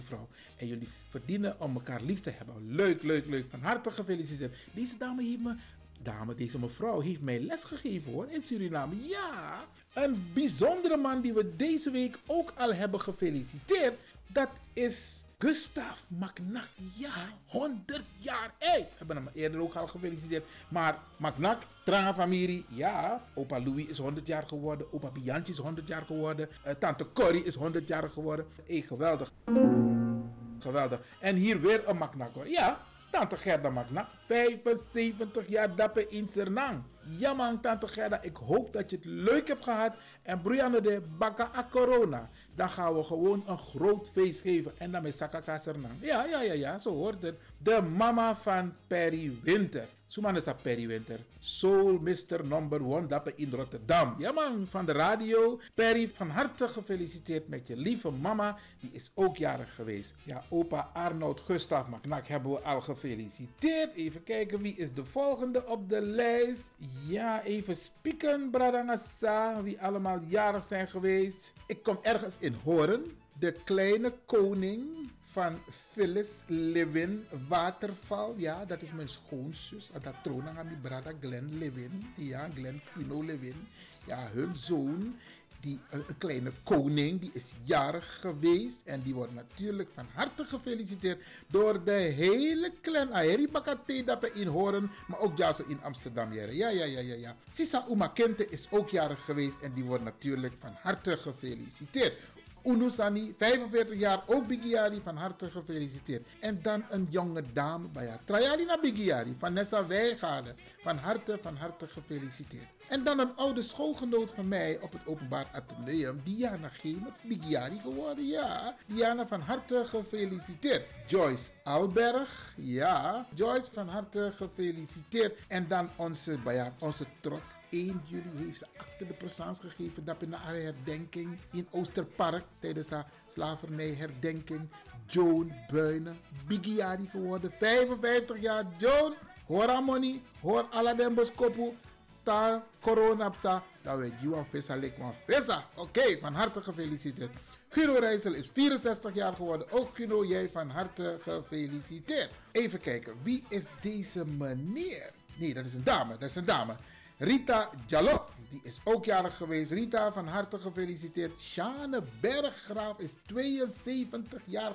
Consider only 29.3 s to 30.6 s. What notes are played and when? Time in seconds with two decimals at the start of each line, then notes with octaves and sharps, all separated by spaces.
29.48 A#3
29.55 C4
29.63 B2
29.71 A#2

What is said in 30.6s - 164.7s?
geweldig. En hier weer een Macnak hoor. Ja, Tante Gerda Magna, 75 jaar dapper in Sernang. Ja man, Tante Gerda, ik hoop dat je het leuk hebt gehad. En Brianne de Baka a Corona. Dan gaan we gewoon een groot feest geven. En dan met Sakaka Sernang. Ja, ja, ja, ja, zo hoort het. De mama van Perry Winter. Suman is Perry Winter. Soul Mr. Number One dapper in Rotterdam. Ja man, van de radio. Perry, van harte gefeliciteerd met je lieve mama. Die is ook jarig geweest. Ja, opa Arnold Gustav Magnak hebben we al gefeliciteerd. Even kijken, wie is de volgende op de lijst? Ja, even spieken, Bradangasa. Wie allemaal jarig zijn geweest. Ik kom ergens in Horen. De kleine koning van Phyllis Levin Waterval. Ja, dat is mijn schoonzus. Dat tronen aan mijn brada Glenn Levin. Ja, Glenn Guno Levin. Ja, hun zoon. Die, een, een kleine koning, die is jarig geweest. En die wordt natuurlijk van harte gefeliciteerd door de hele clan. Aheri Bakate dat in Horen, maar ook Jaso in Amsterdam. Ja, ja, ja, ja, ja. Sisa Umakente is ook jarig geweest en die wordt natuurlijk van harte gefeliciteerd. Unusani, 45 jaar, ook Bigiari, van harte gefeliciteerd. En dan een jonge dame, bij Trayalina Bigiari, Vanessa Wijgaarden, van harte, van harte gefeliciteerd. En dan een oude schoolgenoot van mij op het openbaar ateneum, Diana Gemers, Bigiari geworden, ja. Diana, van harte gefeliciteerd. Joyce Alberg, ja. Joyce, van harte gefeliciteerd. En dan onze, ja, onze trots, 1 juli heeft ze acte de présence gegeven, dat in de herdenking in Oosterpark tijdens haar slavernijherdenking. Joan Buinen, Bigiari geworden, 55 jaar. Joan, hoor Amoni, hoor Aladdin Boskopu, ta corona psa, dat we Juan Vessa lekwan Vessa. Oké, van harte gefeliciteerd. Guido Rijssel is 64 jaar geworden. Ook Guido, jij van harte gefeliciteerd. Even kijken, wie is deze meneer? Nee, dat is een dame, dat is een dame. Rita Jallo, die is ook jarig geweest. Rita, van harte gefeliciteerd. Sjane Berggraaf is 72 jaar